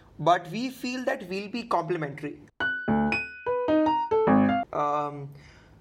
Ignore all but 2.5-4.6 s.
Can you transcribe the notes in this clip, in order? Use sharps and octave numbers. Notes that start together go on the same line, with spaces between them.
F#6
D2
D#7
B4
D#4
A#5
A4
G#1
F5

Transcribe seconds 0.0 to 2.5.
but we feel that we'll be complementary.